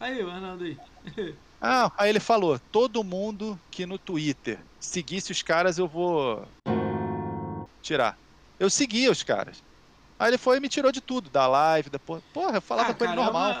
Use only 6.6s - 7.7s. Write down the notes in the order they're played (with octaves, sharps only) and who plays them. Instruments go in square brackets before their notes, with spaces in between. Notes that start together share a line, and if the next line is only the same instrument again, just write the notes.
[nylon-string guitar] F2 G#2 D#3 A3 F4 F#4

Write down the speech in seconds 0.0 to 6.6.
Aí o Arnaldo aí. Ah, aí ele falou: todo mundo que no Twitter seguisse os caras, eu vou